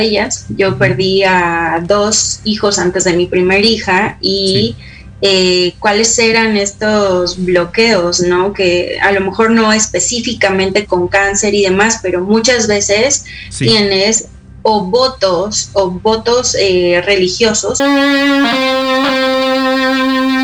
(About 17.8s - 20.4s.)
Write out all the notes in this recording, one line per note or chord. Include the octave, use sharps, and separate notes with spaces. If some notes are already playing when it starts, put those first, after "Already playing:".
Already playing: C#4
A#3
C4
C#4
C4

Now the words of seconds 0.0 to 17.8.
de ellas. Yo perdí a dos hijos antes de mi primer hija y eh, cuáles eran estos bloqueos, ¿no? Que a lo mejor no específicamente con cáncer y demás, pero muchas veces tienes o votos o votos eh, religiosos,